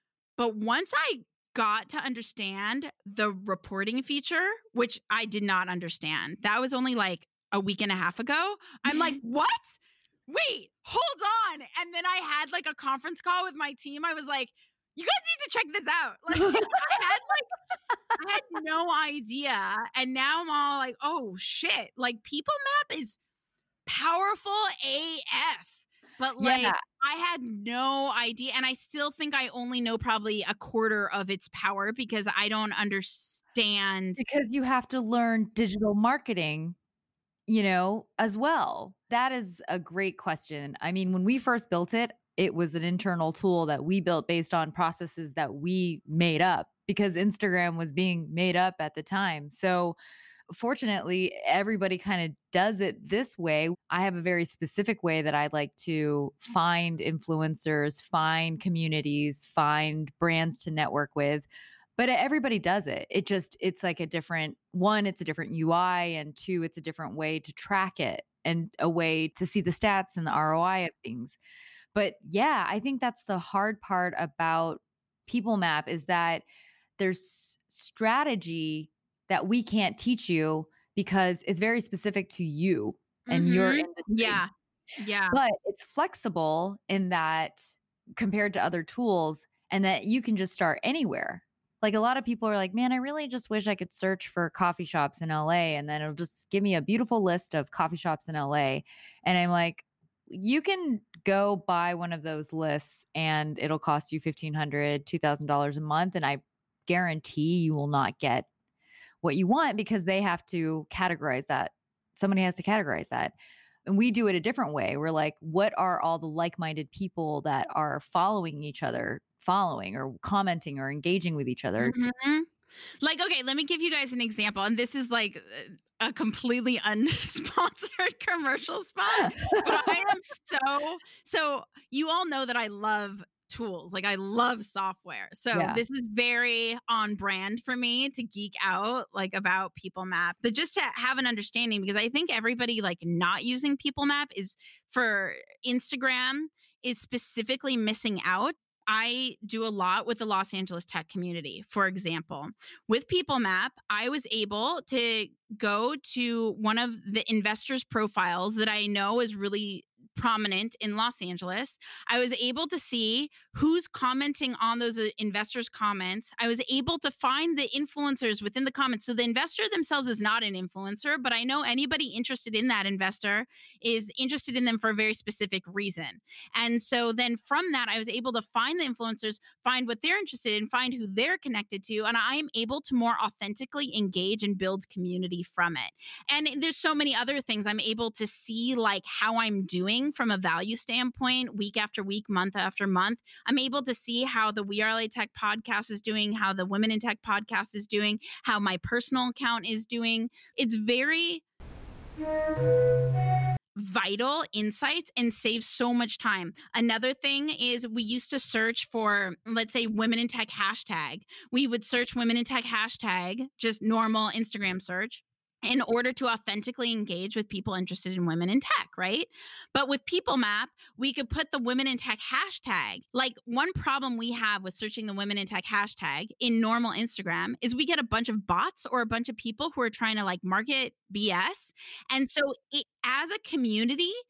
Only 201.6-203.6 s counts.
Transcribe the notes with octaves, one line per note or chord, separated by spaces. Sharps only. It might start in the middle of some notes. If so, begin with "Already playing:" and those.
D#4
C3 B4
F#5